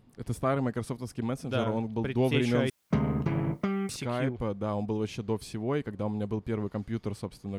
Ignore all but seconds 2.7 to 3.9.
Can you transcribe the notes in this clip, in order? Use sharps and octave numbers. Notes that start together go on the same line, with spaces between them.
D2 C3 G#3
G#1 C#3 E3
G3